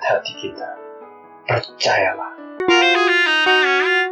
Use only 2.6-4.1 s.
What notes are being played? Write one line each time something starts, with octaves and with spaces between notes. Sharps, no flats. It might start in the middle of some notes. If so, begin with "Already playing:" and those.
Already playing: F#4
F4 A#4
C5
G#4
F4
D#4
D#4 F#4
C#4
F4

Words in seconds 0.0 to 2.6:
hati kita. Percayalah,